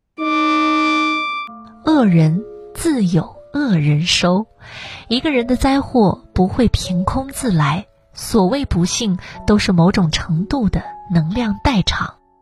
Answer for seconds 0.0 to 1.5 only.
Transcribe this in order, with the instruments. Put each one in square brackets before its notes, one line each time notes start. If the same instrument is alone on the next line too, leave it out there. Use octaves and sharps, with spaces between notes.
[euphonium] D#4 [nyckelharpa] D6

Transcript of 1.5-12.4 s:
：“恶人自有恶人收”。一个人的灾祸不会凭空自来，所谓不幸，都是某种程度的能量代偿。